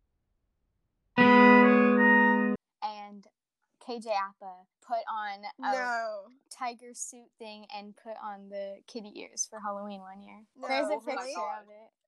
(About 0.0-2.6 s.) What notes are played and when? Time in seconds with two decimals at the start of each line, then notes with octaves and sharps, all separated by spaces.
1.18 G#3 B3 B5
1.63 C#5
1.98 A#5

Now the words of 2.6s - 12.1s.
and KJ Apa put on a no. tiger suit thing and put on the kitty ears for Halloween one year. No, There's a picture of it.